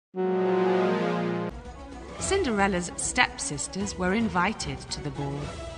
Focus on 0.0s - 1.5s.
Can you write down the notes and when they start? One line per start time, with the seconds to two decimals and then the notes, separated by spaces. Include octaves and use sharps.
0.16 A#2 F3 F#3 G#3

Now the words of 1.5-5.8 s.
Cinderella's stepsisters were invited to the ball.